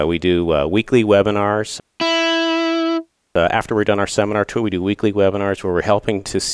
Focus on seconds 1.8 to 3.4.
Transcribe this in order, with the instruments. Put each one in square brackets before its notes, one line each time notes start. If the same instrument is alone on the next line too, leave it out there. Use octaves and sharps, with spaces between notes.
[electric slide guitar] E4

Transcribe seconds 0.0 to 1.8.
Uh, we do uh, weekly webinars.